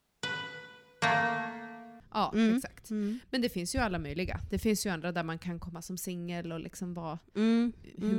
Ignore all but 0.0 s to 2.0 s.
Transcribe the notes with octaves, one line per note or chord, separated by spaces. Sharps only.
B4
A3 A#3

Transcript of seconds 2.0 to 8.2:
Ja, Mm. exakt. Mm. Men det finns ju alla möjliga. Det finns ju andra där man kan komma som singel och liksom vara Mm. hur Mm.